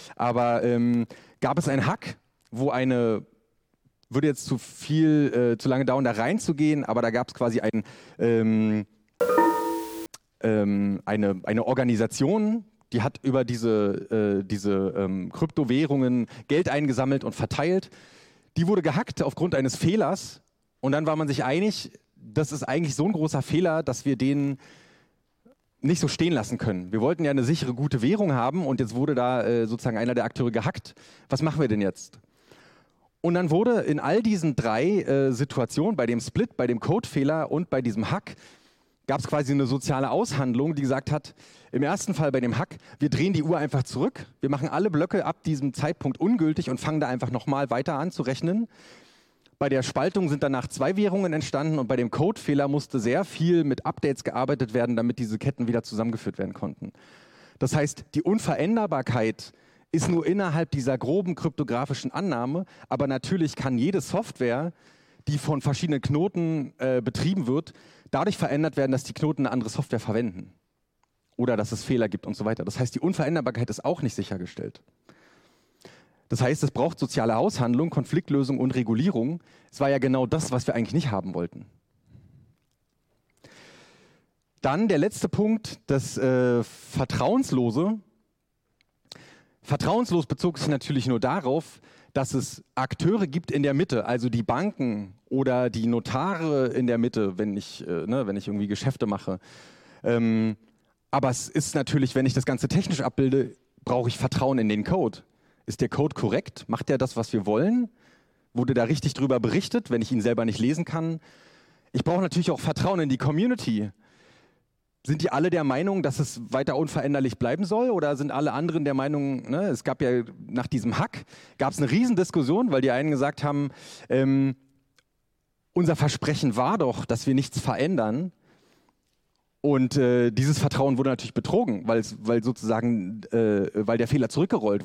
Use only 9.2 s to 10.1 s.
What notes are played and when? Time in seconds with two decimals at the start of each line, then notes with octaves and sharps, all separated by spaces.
9.21 B4
9.29 A4
9.38 E4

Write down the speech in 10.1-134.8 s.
ähm, eine, eine Organisation, die hat über diese, äh, diese ähm, Kryptowährungen Geld eingesammelt und verteilt. Die wurde gehackt aufgrund eines Fehlers und dann war man sich einig, das ist eigentlich so ein großer Fehler, dass wir den nicht so stehen lassen können. Wir wollten ja eine sichere, gute Währung haben und jetzt wurde da äh, sozusagen einer der Akteure gehackt. Was machen wir denn jetzt? Und dann wurde in all diesen drei äh, Situationen, bei dem Split, bei dem Codefehler und bei diesem Hack, gab es quasi eine soziale Aushandlung, die gesagt hat, im ersten Fall bei dem Hack, wir drehen die Uhr einfach zurück, wir machen alle Blöcke ab diesem Zeitpunkt ungültig und fangen da einfach nochmal weiter an zu rechnen. Bei der Spaltung sind danach zwei Währungen entstanden und bei dem Codefehler musste sehr viel mit Updates gearbeitet werden, damit diese Ketten wieder zusammengeführt werden konnten. Das heißt, die Unveränderbarkeit ist nur innerhalb dieser groben kryptografischen Annahme, aber natürlich kann jede Software, die von verschiedenen Knoten äh, betrieben wird, dadurch verändert werden, dass die Knoten eine andere Software verwenden. Oder dass es Fehler gibt und so weiter. Das heißt, die Unveränderbarkeit ist auch nicht sichergestellt. Das heißt, es braucht soziale Aushandlung, Konfliktlösung und Regulierung. Es war ja genau das, was wir eigentlich nicht haben wollten. Dann der letzte Punkt, das äh, Vertrauenslose. Vertrauenslos bezog sich natürlich nur darauf, dass es Akteure gibt in der Mitte, also die Banken oder die Notare in der Mitte, wenn ich, äh, ne, wenn ich irgendwie Geschäfte mache. Ähm, aber es ist natürlich, wenn ich das Ganze technisch abbilde, brauche ich Vertrauen in den Code. Ist der Code korrekt? Macht er das, was wir wollen? Wurde da richtig drüber berichtet, wenn ich ihn selber nicht lesen kann? Ich brauche natürlich auch Vertrauen in die Community sind die alle der Meinung, dass es weiter unveränderlich bleiben soll? Oder sind alle anderen der Meinung, ne, es gab ja nach diesem Hack, gab es eine Riesendiskussion, weil die einen gesagt haben, ähm, unser Versprechen war doch, dass wir nichts verändern. Und äh, dieses Vertrauen wurde natürlich betrogen, weil weil sozusagen, äh, weil der Fehler zurückgerollt